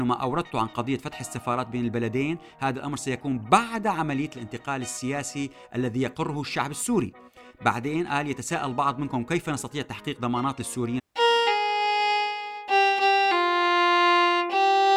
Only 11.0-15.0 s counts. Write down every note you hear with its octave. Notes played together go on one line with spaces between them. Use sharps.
A#4
G#4
G4
G4
F4
G4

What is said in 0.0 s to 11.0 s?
ما أوردته عن قضية فتح السفارات بين البلدين هذا الأمر سيكون بعد عملية الانتقال السياسي الذي يقره الشعب السوري. بعدين قال يتساءل البعض منكم كيف نستطيع تحقيق ضمانات للسوريين